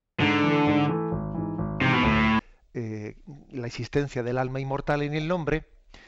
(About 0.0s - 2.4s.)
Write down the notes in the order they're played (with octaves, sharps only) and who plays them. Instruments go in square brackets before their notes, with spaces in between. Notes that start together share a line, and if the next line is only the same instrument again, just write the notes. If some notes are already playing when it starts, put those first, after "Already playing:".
[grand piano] G#2 [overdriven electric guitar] D3
[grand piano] E3 A3
G#2
E3 A3
G#1
G#2 E3
G#1
[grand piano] G#2 E3 [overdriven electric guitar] C3
[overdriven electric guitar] B2
[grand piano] D2 [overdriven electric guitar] A2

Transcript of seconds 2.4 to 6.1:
la existencia del alma inmortal en el hombre